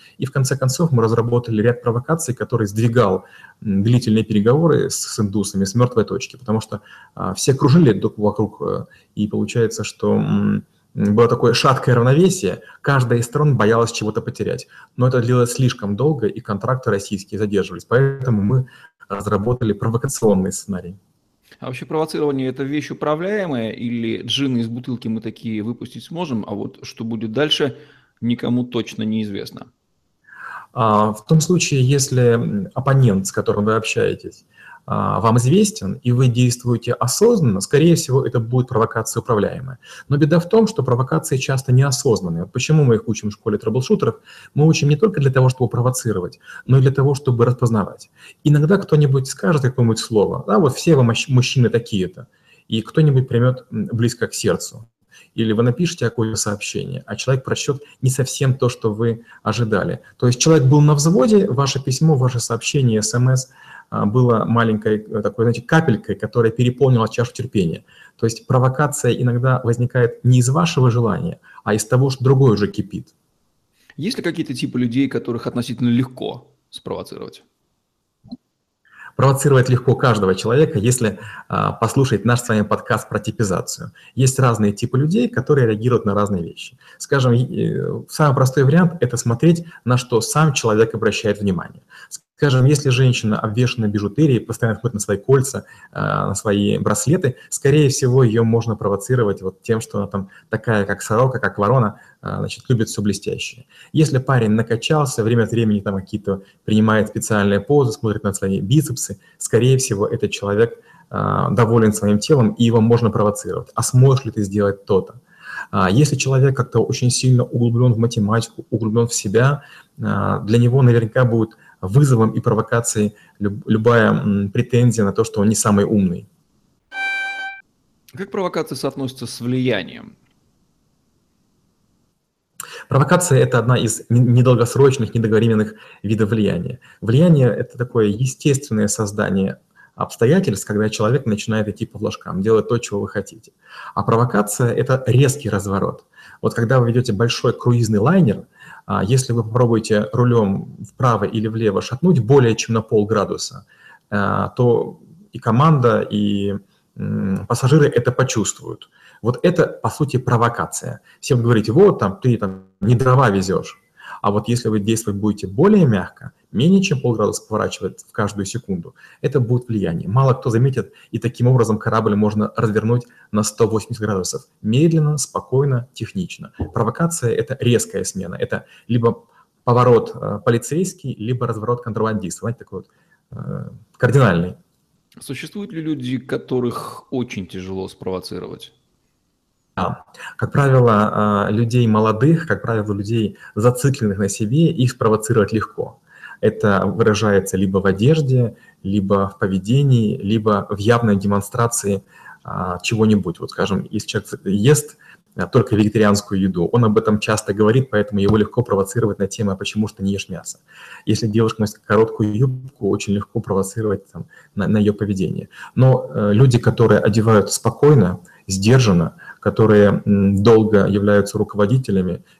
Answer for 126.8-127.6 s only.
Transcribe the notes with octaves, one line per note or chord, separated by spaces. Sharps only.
G5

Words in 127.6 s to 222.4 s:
Как провокация соотносится с влиянием? Провокация– это одна из недолгосрочных, недоговоренных видов влияния. Влияние– это такое естественное создание обстоятельств, когда человек начинает идти по флажкам, делать то, чего вы хотите. А провокация– это резкий разворот. Вот когда вы ведете большой круизный лайнер, а если вы попробуете рулем вправо или влево шатнуть более чем на полградуса, а, то и команда, и пассажиры это почувствуют. Вот это, по сути, провокация. Всем говорите, вот там ты там не дрова везешь. А вот если вы действовать будете более мягко, менее чем полградуса поворачивать в каждую секунду, это будет влияние. Мало кто заметит, и таким образом корабль можно развернуть на 180 градусов. Медленно, спокойно, технично. Провокация– это резкая смена. Это либо поворот э, полицейский, либо разворот контрабандиста. Знаете, такой вот э, кардинальный. Существуют ли люди, которых очень тяжело спровоцировать? Да. Как правило, а, людей молодых, как правило, людей зацикленных на себе, их спровоцировать легко. Это выражается либо в одежде, либо в поведении, либо в явной демонстрации а, чего-нибудь. Вот, скажем, если человек ест а, только вегетарианскую еду, он об этом часто говорит, поэтому его легко провоцировать на тему, почему что не ешь мясо. Если девушка носит короткую юбку, очень легко провоцировать там, на, на ее поведение. Но э, люди, которые одевают спокойно, сдержанно, которые долго являются руководителями,